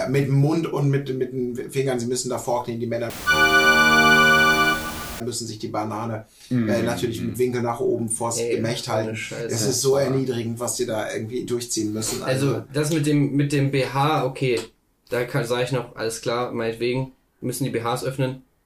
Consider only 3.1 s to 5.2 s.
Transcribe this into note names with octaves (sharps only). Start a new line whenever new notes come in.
D#2 D6 F#6